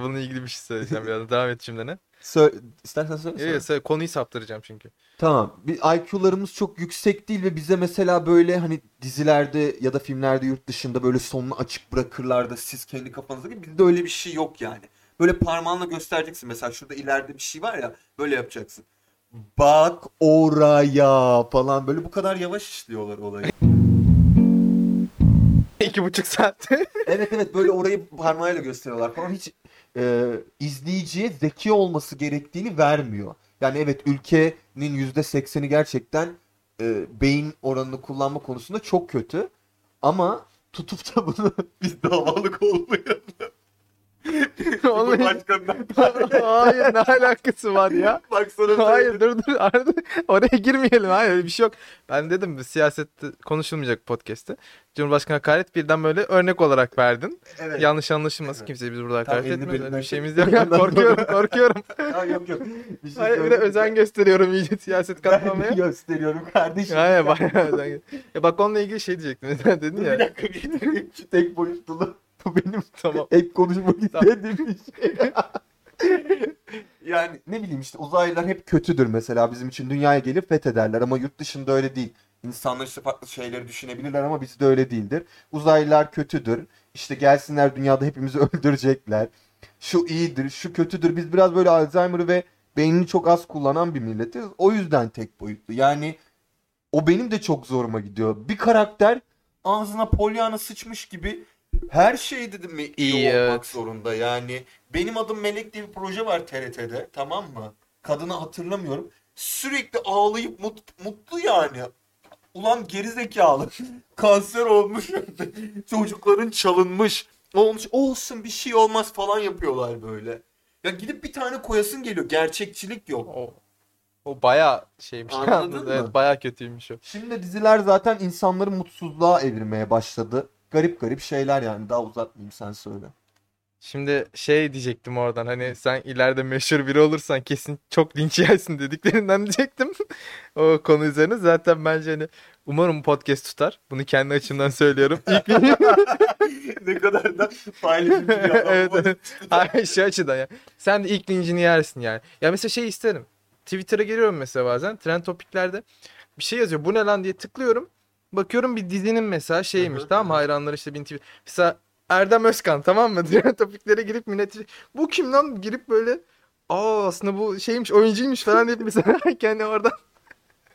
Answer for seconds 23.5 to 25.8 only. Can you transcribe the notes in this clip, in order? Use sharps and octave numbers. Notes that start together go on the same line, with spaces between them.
F#2 A#2 E3
A#1 E2
F#3 A#3 B3 C#4
D#1 A1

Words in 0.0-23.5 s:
Bununla ilgili bir şey söyleyeceğim biraz. Devam et şimdi ne? Sö- İstersen söyle. Yok, söyle. konuyu saptıracağım çünkü. Tamam. Bir IQ'larımız çok yüksek değil ve bize mesela böyle hani dizilerde ya da filmlerde yurt dışında böyle sonunu açık bırakırlar da siz kendi kafanızda gibi bizde öyle bir şey yok yani. Böyle parmağınla göstereceksin mesela şurada ileride bir şey var ya böyle yapacaksın. Bak oraya falan böyle bu kadar yavaş işliyorlar olayı.